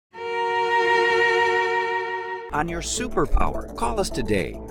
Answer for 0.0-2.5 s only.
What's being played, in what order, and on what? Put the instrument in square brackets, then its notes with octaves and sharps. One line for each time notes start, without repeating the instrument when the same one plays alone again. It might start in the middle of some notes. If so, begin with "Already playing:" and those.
[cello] F#4 A#4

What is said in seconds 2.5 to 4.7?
on your superpower. Call us today